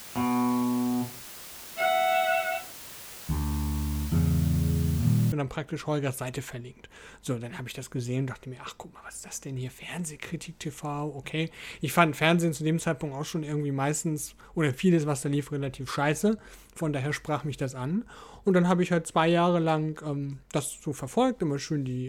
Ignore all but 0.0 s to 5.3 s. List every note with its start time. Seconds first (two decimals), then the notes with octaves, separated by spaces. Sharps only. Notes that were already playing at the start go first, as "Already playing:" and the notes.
0.16 B2
1.78 E5 F#5
3.29 D2
4.11 E2 G#2 C#3
5.02 A#2 D#3 G3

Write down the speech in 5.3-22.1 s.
und dann praktisch Holgers Seite verlinkt. So, dann habe ich das gesehen und dachte mir, ach guck mal, was ist das denn hier? Fernsehkritik TV, okay. Ich fand Fernsehen zu dem Zeitpunkt auch schon irgendwie meistens, oder vieles, was da lief, relativ scheiße. Von daher sprach mich das an. Und dann habe ich halt zwei Jahre lang ähm, das so verfolgt, immer schön die,